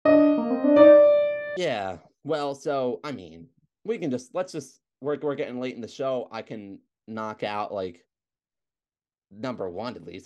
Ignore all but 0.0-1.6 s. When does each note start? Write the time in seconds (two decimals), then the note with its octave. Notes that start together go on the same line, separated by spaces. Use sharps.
0.05 D4 D#5
0.38 A#3
0.50 C4
0.64 D4
0.76 D#4 D5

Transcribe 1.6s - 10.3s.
Yeah, well, so I mean, we can just let's just we're we're getting late in the show. I can knock out like number one at least.